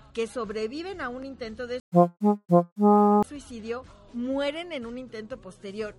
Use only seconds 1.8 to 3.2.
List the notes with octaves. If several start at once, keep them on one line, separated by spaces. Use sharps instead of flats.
F3
G#3
F3
G#3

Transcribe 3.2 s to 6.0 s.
suicidio mueren en un intento posterior.